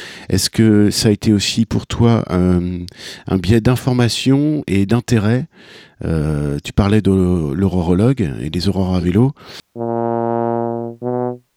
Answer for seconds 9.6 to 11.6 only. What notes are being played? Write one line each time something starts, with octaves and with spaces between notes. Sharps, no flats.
A#2
B2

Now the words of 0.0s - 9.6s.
Est-ce que ça a été aussi pour toi un biais d'information et d'intérêt euh, tu parlais de l'aurorologue et des aurores à vélo.